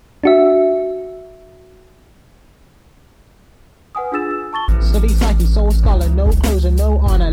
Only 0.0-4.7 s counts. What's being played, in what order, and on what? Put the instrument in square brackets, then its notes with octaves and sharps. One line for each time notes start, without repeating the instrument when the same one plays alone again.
[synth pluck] D4 F#4 E5
[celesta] B4 F#5 G#5 D#6
D4 F4 G#4 E6 A6 E7
E6
A5 C#6 A6 G7